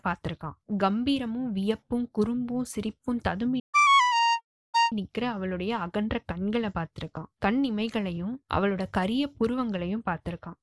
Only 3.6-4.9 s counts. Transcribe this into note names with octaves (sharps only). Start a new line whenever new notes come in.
D6
C#6
B5
A#5
A#5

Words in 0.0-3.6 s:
பார்த்திருக்கான். கம்பீரமும் வியப்பும் குறும்பும் சிரிப்பும் ததுமி